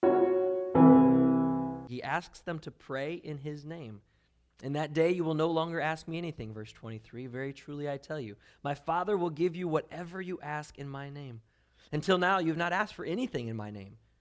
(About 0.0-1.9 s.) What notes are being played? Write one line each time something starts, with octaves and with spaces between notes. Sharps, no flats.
F#4 C#5
C2 E3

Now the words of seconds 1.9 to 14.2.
He asks them to pray in his name. In that day you will no longer ask me anything, verse 23. Very truly I tell you, my Father will give you whatever you ask in my name. Until now you have not asked for anything in my name.